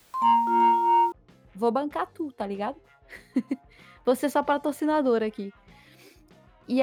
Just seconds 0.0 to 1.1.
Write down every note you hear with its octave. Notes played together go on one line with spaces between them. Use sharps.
C6
A#3 A#5
F4
A#5
F4